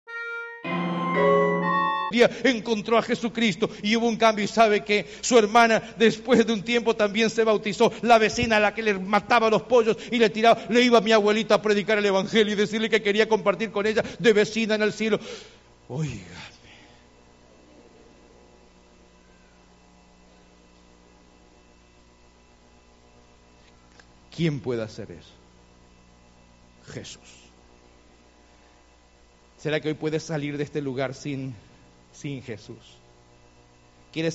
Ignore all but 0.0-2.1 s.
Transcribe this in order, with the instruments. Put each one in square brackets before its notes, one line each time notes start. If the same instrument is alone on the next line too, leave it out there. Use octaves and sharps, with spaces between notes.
[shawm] A#4
[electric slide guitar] F3 C4 E4 [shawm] C6 [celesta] D#7
[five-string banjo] F#4 C#5 [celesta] G#4 D5 C#6 [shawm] B5
[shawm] A5 [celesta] C6 C#6 A#6